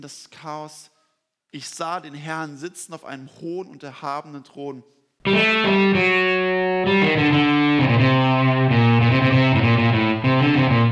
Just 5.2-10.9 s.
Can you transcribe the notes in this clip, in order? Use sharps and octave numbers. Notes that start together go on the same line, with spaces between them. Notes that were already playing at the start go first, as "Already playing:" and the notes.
G3
A3
G3
F#3
G3
D#3
D3
D3
C3
A#2
C3
A#2
A#2
C3
C3
C3
A2
A#2
A#2
A2
C3
D3
C3
A#2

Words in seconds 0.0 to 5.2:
des Chaos, ich sah den Herrn sitzen auf einem hohen und erhabenen Thron